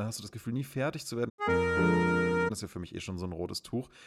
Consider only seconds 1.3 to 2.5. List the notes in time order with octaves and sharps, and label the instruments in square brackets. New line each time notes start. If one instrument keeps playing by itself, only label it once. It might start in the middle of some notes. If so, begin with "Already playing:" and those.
[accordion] G#4
[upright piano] F2 [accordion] A#4
[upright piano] D3 F3 G#3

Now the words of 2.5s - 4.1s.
Das ist ja für mich eh schon so ein rotes Tuch.